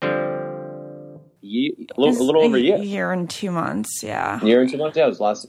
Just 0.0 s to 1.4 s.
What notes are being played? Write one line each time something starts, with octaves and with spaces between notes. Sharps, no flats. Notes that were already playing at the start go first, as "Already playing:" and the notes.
D3 F3 G3 C4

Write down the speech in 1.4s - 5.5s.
Year, a little, a little over a year. A year and two months. Yeah, A Year and two months. Yeah, it was last.